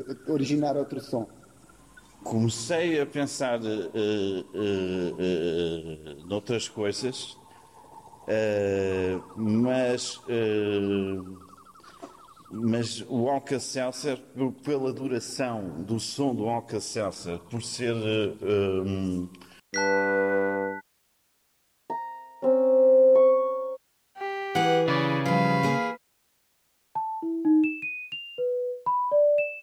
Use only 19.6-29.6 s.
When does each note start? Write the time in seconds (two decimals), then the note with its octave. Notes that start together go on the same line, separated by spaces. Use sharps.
19.74 G2 B4 A5 F#6 B6
21.90 A#5
22.42 C4 C#4
23.15 C#6
24.17 G4
24.55 E3 G#4 F#5
24.88 C#3 B4 D5
25.26 F3 G3 B4 F5
25.63 A#3 G#4
26.95 A5
27.22 E4
27.45 D#4
27.64 E7
27.82 D#7
28.12 F7
28.38 B4
28.86 B5
29.12 D5
29.38 E7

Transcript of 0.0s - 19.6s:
originar outro som? Comecei a pensar eh, eh, eh, noutras coisas, mas, mas o Alka-Seltzer, pela duração do som do Alka-Seltzer, por ser eh, eh, um,